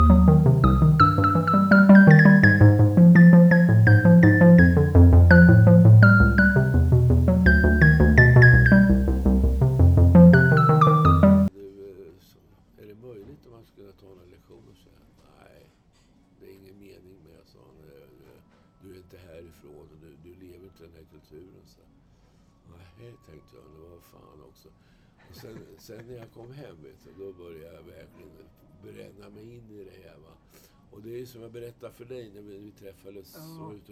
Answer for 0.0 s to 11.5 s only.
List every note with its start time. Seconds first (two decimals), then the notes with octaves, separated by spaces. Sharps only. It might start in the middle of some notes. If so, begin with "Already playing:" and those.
Already playing: D#2 D#6
0.10 F#3
0.28 D#3
0.46 C3
0.64 C2 D#6
0.82 D#3
1.00 G2 E6
1.18 G2
1.24 E6
1.35 E3
1.47 E6
1.54 G3
1.71 G3 F6
1.89 G3
1.95 G6
2.07 D#3 A6
2.19 G#6
2.25 G3
2.43 G#2 G#6
2.61 G#2
2.79 G#2
2.97 F3
3.15 F3 A6
3.33 F3
3.51 F3 G#6
3.69 A2
3.87 G#2 G6
4.05 F3
4.23 G#2 A6
4.41 F3
4.58 F2 G#6
4.77 D3
4.95 F2
5.13 F2
5.31 F3 F#6
5.48 A2
5.67 F3
5.85 A2
6.02 G3 F6
6.20 C#2
6.38 G3 F#6
6.56 C3
6.74 E2
6.92 B2
7.10 E2
7.28 F#3
7.46 D2 G6
7.64 D2
7.82 D#3 G#6
8.00 D2
8.18 B2 A6
8.36 B2
8.42 G#6
8.53 C2
8.66 G6
8.72 G3
8.90 C2
9.08 C2
9.25 C2
9.44 C2
9.61 C3
9.79 F2
9.97 F2
10.15 F3
10.33 C3 F#6
10.52 D#3
10.57 E6
10.69 D#3
10.81 D6
10.87 D#3
11.05 F2 D#6
11.23 G3